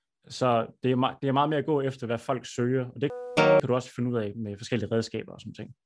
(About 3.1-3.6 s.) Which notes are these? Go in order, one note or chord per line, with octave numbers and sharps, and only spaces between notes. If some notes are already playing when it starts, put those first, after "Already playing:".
Already playing: B3
D#3 F#3 A#3